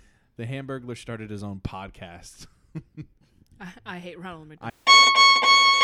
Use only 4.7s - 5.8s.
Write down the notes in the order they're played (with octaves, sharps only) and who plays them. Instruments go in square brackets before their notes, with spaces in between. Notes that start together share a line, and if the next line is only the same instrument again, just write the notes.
[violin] C#6
C#6
C#6